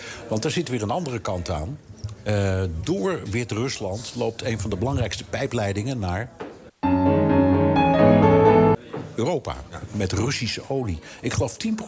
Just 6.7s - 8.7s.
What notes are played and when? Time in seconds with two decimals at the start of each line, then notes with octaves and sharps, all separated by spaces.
6.83 F#2 A5
7.06 D#3 G#3 C#4
7.29 F#2
7.53 D#3 G#3 C#4
7.76 A1 G#5
7.94 D#5
7.98 G#2 E3 B3 C#5
8.22 A1 A4
8.45 G#2 E3 B3 A4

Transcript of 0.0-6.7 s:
Want daar zit weer een andere kant aan. Eh, door Wit-Rusland loopt een van de belangrijkste pijpleidingen naar